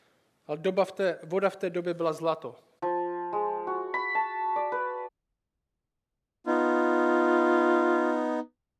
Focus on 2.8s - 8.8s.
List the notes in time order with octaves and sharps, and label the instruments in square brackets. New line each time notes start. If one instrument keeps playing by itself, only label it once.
[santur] F3
G#3
F#4
B5
A5
D5
B4
[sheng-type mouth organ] B3 D#4 [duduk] F4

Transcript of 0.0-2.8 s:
ale doba v té, voda v té době byla zlato.